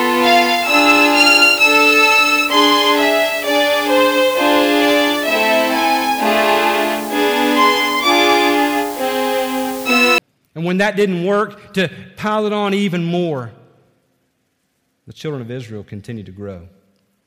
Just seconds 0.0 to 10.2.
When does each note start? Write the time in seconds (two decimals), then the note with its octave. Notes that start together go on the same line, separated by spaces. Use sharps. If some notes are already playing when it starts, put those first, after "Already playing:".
Already playing: B3 F4 A4
0.22 F5
0.68 D4 F4 G#4 E6
1.14 F6
1.60 D4 A4 E6
2.51 D4 G#4 C6
2.97 E5
3.43 D4 G#4 D5
3.89 C5
4.35 D4 F4 G#4 C5
4.81 D5
5.27 A3 C4 E4 A4 E5
5.73 G#5
6.18 A3 D4 F4 G#4
7.10 B3 D4 G#4
7.56 C6
8.02 D4 F4 G#4 D6
8.94 C4 G#4
9.85 B3 F4 E6